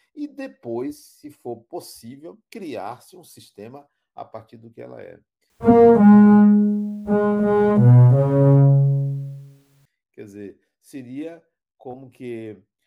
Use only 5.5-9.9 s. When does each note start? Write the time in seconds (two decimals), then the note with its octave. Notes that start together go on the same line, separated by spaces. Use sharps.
5.64 A#3
6.01 G#3
7.09 G#3
7.46 G#3
7.83 B2
8.18 C#3